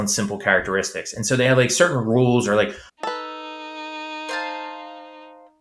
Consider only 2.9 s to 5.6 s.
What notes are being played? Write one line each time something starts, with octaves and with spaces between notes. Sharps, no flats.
D#4 A4 B4
C5 F5 A5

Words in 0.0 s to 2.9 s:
on simple characteristics. And so they have like certain rules or like